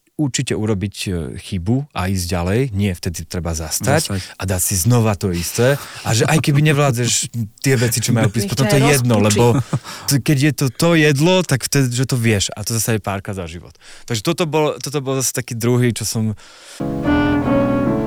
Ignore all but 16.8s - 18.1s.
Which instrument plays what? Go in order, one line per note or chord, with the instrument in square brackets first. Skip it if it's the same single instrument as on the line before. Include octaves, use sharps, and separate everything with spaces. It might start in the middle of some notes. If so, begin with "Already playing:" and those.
Already playing: [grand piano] C#3 E3 G#3 C#4
[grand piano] E1 E2 C#3 G#3 [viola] D4
[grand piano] B1 B2 G#3 D4 [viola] C#4
[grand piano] D3 A3 E4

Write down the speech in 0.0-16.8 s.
určite urobiť e, chybu a ísť ďalej. Nie, vtedy treba zastať, zastať. a dať si znova to isté. A že aj keby nevládzeš tie veci, čo majú prísť, potom to je jedno, lebo keď je to to jedlo, tak vtedy, že to vieš. A to zase je párka za život. Takže toto bol, toto bol zase taký druhý, čo som